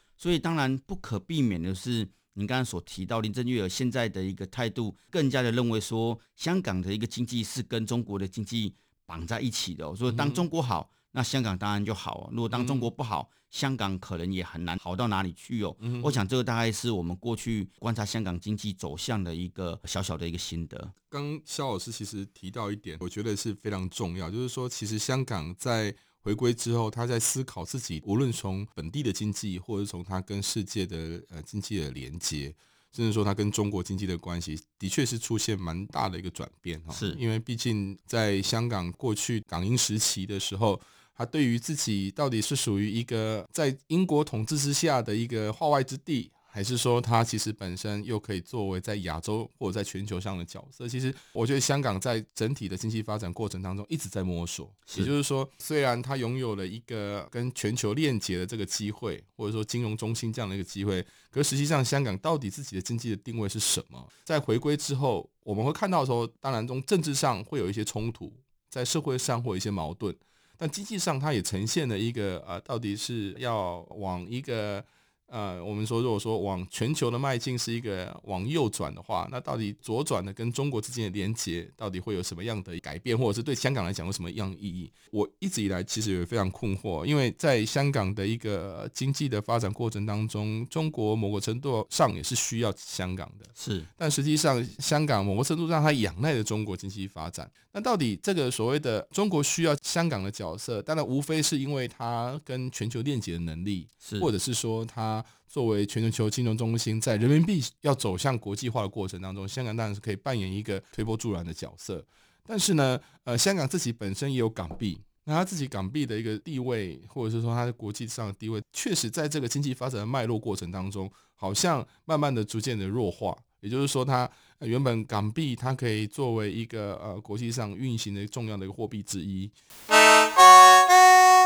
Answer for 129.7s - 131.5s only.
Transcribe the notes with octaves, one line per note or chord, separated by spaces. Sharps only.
A3 D#4
F#4 C#5
F#4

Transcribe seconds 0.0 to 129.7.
所以当然不可避免的是，您刚刚所提到林郑月娥现在的一个态度，更加的认为说，香港的一个经济是跟中国的经济绑在一起的哦。所以当中国好。那香港当然就好哦。如果当中国不好，嗯、香港可能也很难好到哪里去哦。嗯、我想这个大概是我们过去观察香港经济走向的一个小小的一个心得。刚肖老师其实提到一点，我觉得是非常重要，就是说，其实香港在回归之后，他在思考自己，无论从本地的经济，或者从他跟世界的呃经济的连接。甚至说，他跟中国经济的关系的确是出现蛮大的一个转变哈，是因为毕竟在香港过去港英时期的时候，他对于自己到底是属于一个在英国统治之下的一个化外之地。还是说，他其实本身又可以作为在亚洲或者在全球上的角色。其实，我觉得香港在整体的经济发展过程当中一直在摸索。也就是说，虽然它拥有了一个跟全球链接的这个机会，或者说金融中心这样的一个机会，可实际上香港到底自己的经济的定位是什么？在回归之后，我们会看到说，当然从政治上会有一些冲突，在社会上会有一些矛盾，但经济上它也呈现了一个啊，到底是要往一个。呃，我们说，如果说往全球的迈进是一个往右转的话，那到底左转的跟中国之间的连接，到底会有什么样的改变，或者是对香港来讲有什么样的意义？我一直以来其实也非常困惑，因为在香港的一个经济的发展过程当中，中国某个程度上也是需要香港的，是，但实际上香港某个程度上它仰赖着中国经济发展。那到底这个所谓的中国需要香港的角色，当然无非是因为它跟全球链接的能力，是，或者是说它。作为全球金融中心，在人民币要走向国际化的过程当中，香港当然是可以扮演一个推波助澜的角色。但是呢，呃，香港自己本身也有港币，那它自己港币的一个地位，或者是说它在国际上的地位，确实在这个经济发展的脉络过程当中，好像慢慢的、逐渐的弱化。也就是说，它原本港币它可以作为一个呃国际上运行的重要的一个货币之一。